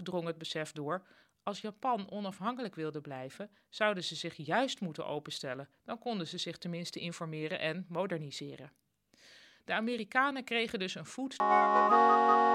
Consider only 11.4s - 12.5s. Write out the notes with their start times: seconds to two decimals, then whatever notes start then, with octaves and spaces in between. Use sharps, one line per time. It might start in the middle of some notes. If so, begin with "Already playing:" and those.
Already playing: G#3 C#4 F#4
11.50 F#5
11.61 F5
11.75 B4
11.89 A#3 C#4 F#4 G#4
12.09 G#4
12.28 G#4